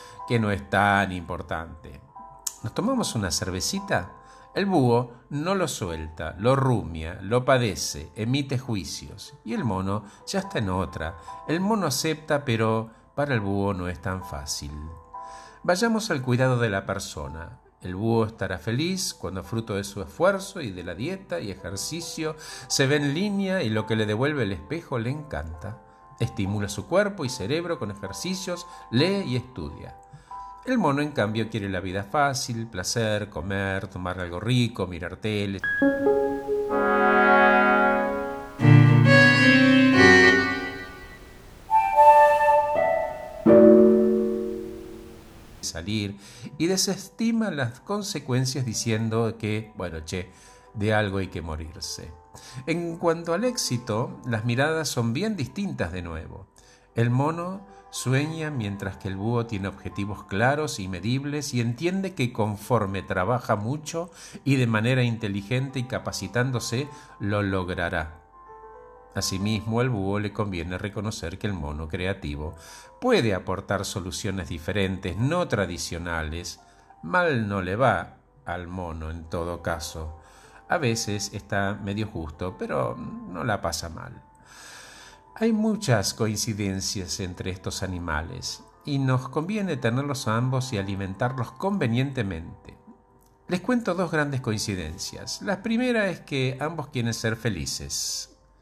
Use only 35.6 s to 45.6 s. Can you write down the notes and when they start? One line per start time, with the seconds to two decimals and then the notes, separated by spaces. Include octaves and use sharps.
35.64 G#6
35.82 C#4
36.06 G#4
36.70 G#3 B3 C#4 F#4 G#4
38.60 A#2 D3
39.06 B3 C#5
39.41 C4
39.96 F#2 F#4 G4
41.71 G5 A5
41.96 D5 A5
42.75 D#5 E5 F#5
43.46 A3 E4 F#4 A#4 D5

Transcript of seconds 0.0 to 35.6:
que no es tan importante. ¿Nos tomamos una cervecita? El búho no lo suelta, lo rumia, lo padece, emite juicios. Y el mono ya está en otra. El mono acepta, pero para el búho no es tan fácil. Vayamos al cuidado de la persona. El búho estará feliz cuando fruto de su esfuerzo y de la dieta y ejercicio se ve en línea y lo que le devuelve el espejo le encanta. Estimula su cuerpo y cerebro con ejercicios, lee y estudia. El mono, en cambio, quiere la vida fácil, placer, comer, tomar algo rico, mirar tele,